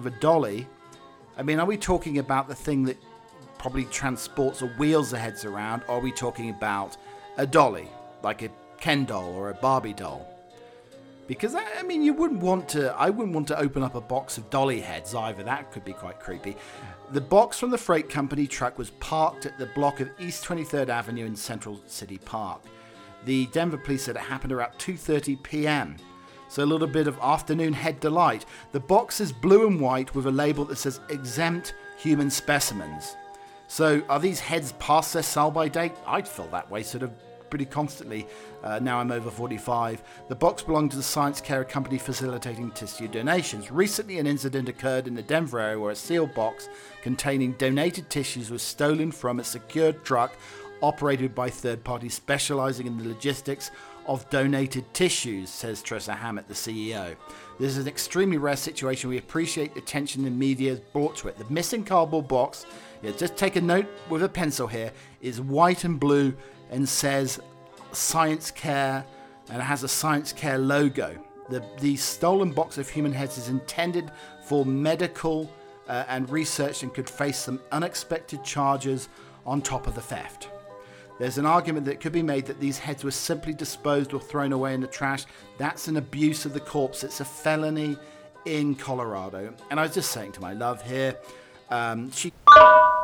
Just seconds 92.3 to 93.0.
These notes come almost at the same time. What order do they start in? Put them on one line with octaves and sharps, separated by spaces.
D6 F#6 D#5 B5